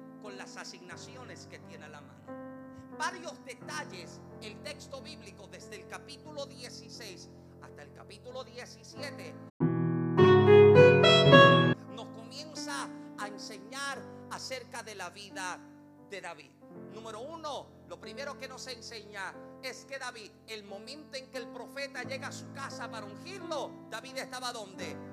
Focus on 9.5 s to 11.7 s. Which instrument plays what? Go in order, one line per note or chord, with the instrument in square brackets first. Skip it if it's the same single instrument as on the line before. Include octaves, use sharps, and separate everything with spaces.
[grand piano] B2 E3
[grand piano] G#2 C#3 [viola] F#4
[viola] G#4
[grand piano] C#3 F#3 [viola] B4
[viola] E5
[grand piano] C#3
[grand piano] B2 E3 [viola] C#5